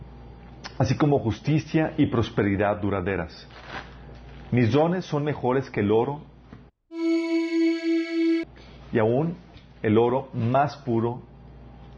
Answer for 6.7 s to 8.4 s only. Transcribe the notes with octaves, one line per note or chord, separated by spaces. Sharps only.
E4 C#7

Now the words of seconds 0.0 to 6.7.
así como justicia y prosperidad duraderas. Mis dones son mejores que el oro